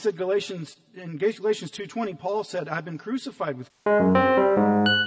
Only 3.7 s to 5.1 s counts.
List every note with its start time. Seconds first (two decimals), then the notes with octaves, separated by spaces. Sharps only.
3.86 G#3
4.00 F#2
4.15 C4
4.37 G3
4.57 G#2
4.86 F#6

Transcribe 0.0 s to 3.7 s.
said Galatians, in Galatians 2.20, Paul said, I've been crucified with